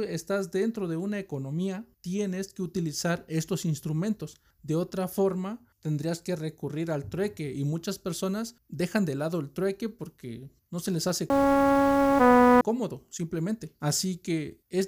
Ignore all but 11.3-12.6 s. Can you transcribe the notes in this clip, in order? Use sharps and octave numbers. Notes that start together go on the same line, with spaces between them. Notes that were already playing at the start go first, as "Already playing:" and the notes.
Already playing: C#4
B3